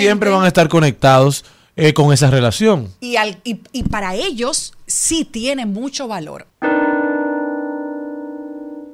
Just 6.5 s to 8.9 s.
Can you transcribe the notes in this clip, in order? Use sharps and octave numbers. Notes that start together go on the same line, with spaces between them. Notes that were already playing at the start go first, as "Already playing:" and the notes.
C4 D4 D#4 A#4 B4 D5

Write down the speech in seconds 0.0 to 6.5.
siempre van a estar conectados eh, con esa relación. Y, al- y, y para ellos sí tiene mucho valor.